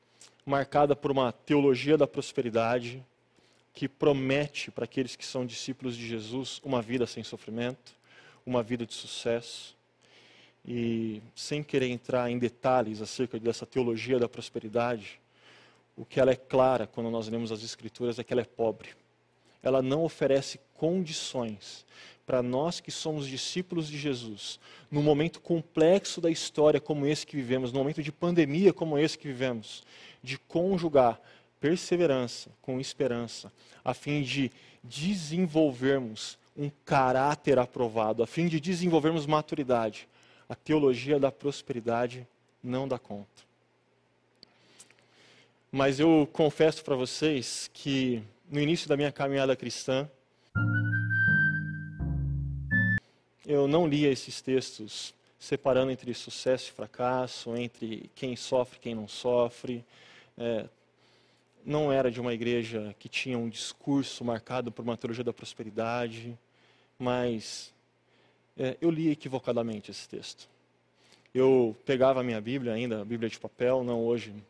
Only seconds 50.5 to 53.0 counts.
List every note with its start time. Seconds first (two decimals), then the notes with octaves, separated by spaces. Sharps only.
50.55 A2 F3 A#3 D4 F6
50.73 F#6
50.92 G6
51.10 G6
51.28 G2 D#3 G#3
52.00 C#2 C#3 E3
52.71 A2 F#3 B3 A6